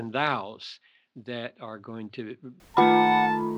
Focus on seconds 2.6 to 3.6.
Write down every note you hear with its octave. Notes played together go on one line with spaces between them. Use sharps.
D#3 A3 F4 F#5 A5 B5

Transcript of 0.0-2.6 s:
and thous that are going to